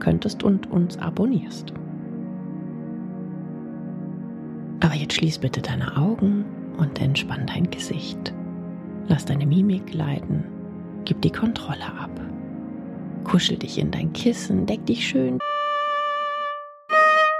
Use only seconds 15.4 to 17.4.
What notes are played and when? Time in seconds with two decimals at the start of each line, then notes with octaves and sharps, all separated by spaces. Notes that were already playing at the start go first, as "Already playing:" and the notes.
Already playing: D5
16.91 D#5